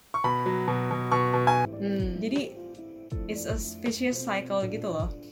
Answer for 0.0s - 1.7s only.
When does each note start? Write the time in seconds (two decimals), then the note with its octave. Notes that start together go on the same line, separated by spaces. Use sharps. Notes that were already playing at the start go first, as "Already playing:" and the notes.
0.14 C#6
0.24 B2 B5
0.46 F#3
0.68 B2
0.91 B2
1.12 B2 C#6
1.34 B2
1.47 G#5